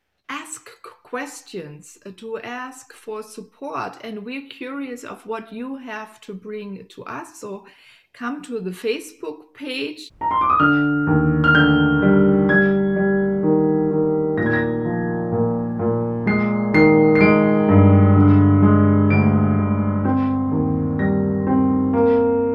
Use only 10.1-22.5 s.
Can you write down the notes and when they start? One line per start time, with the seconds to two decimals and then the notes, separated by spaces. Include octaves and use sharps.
10.21 A#5
10.31 C6
10.41 D6
10.50 D#6
10.59 D3 F6
11.07 D#2
11.44 F6
11.55 D3 G6
12.02 G3
12.49 G3 G#6
12.96 G3
13.43 D#3
13.91 D#3
14.37 A#2 A#6
14.46 G#6
14.53 A#6
14.85 F3
15.32 A#2
15.79 A#2
16.26 G#3 C7
16.74 D#3 C7
17.15 C7
17.21 G#3 D7
17.68 G2
18.16 D3
18.62 G#3
19.10 D2 D7
19.57 D2
20.05 C4
20.51 D#2
20.99 G3 A#6
21.47 C4
21.93 A#3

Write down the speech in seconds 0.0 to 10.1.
ask questions, uh, to ask for support, and we're curious of what you have to bring to us. So come to the Facebook page.